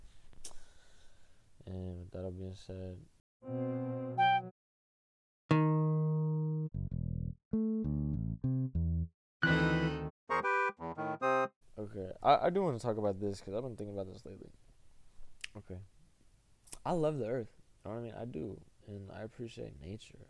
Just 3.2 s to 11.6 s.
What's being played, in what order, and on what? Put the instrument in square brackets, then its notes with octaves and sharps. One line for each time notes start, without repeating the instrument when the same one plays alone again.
[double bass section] B2 C4
[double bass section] F#3 [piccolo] G5
[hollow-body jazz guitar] D#3
[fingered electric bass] F#1
E1
A3
D2
A1
C3
E2
[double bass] D2 D#3 [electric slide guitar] E3 B4 [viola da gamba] C4 D#4 A4 [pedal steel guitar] F#6
[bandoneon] E2 G#4 A#4 C5 A#5 C#6
G4 B4 G5
E2
A2 D#3
C3 C4 C5 D#6